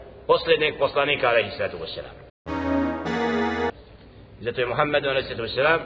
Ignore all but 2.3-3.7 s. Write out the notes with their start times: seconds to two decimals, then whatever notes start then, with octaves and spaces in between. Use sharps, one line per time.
2.46 E2 C#4 D#4
3.04 E2 A#3 G#4 F#5 A6 B6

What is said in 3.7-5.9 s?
Zato je Muhammedun a.s.